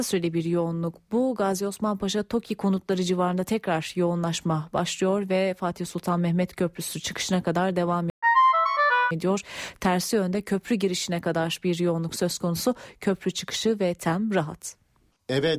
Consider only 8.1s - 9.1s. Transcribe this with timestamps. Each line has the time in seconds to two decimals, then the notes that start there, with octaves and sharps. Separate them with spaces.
8.23 A#5
8.35 C6
8.53 E5
8.65 C#6
8.77 D5
8.91 B4